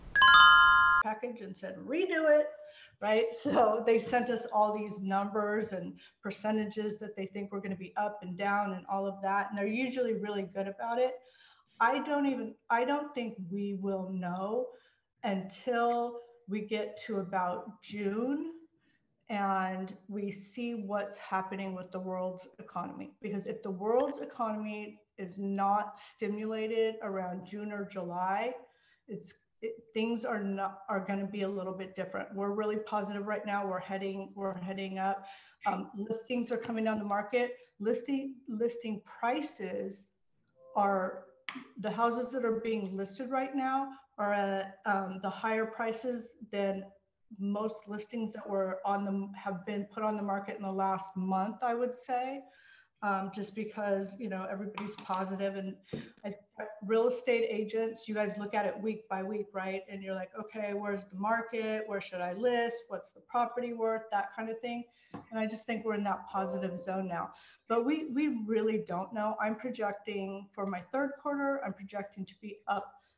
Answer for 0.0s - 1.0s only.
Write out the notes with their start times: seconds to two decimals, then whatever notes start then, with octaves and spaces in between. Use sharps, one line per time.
0.16 G#6
0.22 C6
0.28 F6
0.34 D#6
0.40 C6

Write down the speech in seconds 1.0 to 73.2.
package and said, redo it, right? So they sent us all these numbers and percentages that they think we're going to be up and down and all of that. And they're usually really good about it. I don't even, I don't think we will know until we get to about June and we see what's happening with the world's economy. Because if the world's economy is not stimulated around June or July, it's it, things are not are going to be a little bit different. We're really positive right now. We're heading we're heading up. Um, listings are coming on the market. Listing listing prices are the houses that are being listed right now are at um, the higher prices than most listings that were on them have been put on the market in the last month, I would say. um, just because you know everybody's positive. And I, real estate agents you guys look at it week by week right? And you're like okay where's the market? Where should i list? What's the property worth? That kind of thing. And i just think we're in that positive zone now. But we we really don't know. I'm projecting for my third quarter i'm projecting to be up